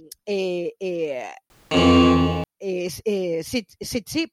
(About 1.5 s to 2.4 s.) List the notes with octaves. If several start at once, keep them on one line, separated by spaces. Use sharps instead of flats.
F2 D#3 E3